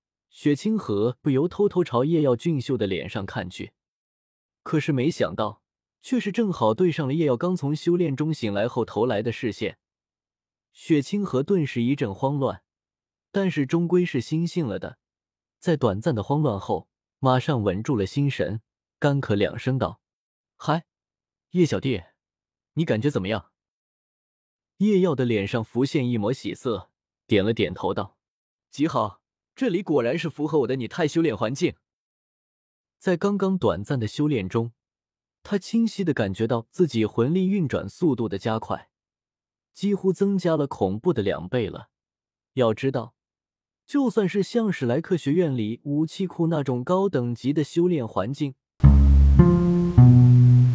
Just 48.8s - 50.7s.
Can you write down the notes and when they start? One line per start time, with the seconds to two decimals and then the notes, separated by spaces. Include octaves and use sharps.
48.84 C#2
49.39 F3
49.98 B2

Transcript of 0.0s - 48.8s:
雪清河不由偷偷朝叶耀俊秀的脸上看去，可是没想到。却是正好对上了叶耀刚从修炼中醒来后投来的视线，雪清河顿时一阵慌乱，但是终归是心性了的，在短暂的慌乱后，马上稳住了心神，干咳两声道：“嗨，叶小弟，你感觉怎么样？”叶耀的脸上浮现一抹喜色，点了点头道：“极好，这里果然是符合我的拟态修炼环境。”在刚刚短暂的修炼中。他清晰的感觉到自己魂力运转速度的加快，几乎增加了恐怖的两倍了。要知道，就算是像史莱克学院里武器库那种高等级的修炼环境，